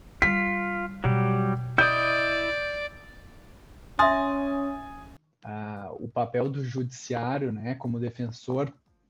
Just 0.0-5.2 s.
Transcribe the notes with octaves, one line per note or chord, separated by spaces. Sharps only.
G3 D4 F4 B6
B2 F#3 G3 G4
E4 D5 D#5 D#6 G6
C#4 E5 G#5 C6 D#6 A6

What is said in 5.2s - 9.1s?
ah, o papel do judiciário, né, como defensor